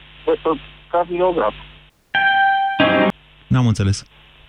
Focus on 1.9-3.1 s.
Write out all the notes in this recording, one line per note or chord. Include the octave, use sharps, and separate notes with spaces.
G5
F#3 G3 C4 C#4 D#4